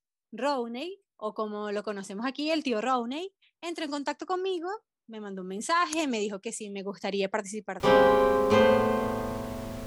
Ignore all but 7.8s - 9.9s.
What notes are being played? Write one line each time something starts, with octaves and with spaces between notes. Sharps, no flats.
G3 G#3 A#3 C4 C#4 G4
A2 A3 B3 C5